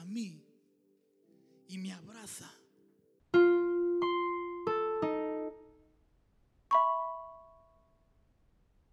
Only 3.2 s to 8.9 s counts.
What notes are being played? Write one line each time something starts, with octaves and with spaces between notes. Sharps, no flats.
F4
C6
A4
D#4
E5 B5 C#6